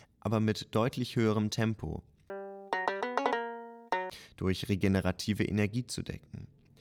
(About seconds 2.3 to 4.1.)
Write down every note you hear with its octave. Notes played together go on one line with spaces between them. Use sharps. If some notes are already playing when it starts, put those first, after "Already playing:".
Already playing: G3
F#3
G3
B3
C#4
B3
A#3
F#3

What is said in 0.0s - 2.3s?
aber mit deutlich höherem Tempo